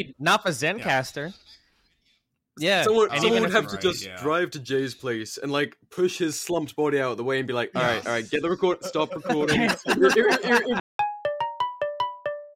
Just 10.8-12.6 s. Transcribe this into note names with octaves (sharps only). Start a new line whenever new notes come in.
G#5
D5
A#5
B5
D5
B5
D5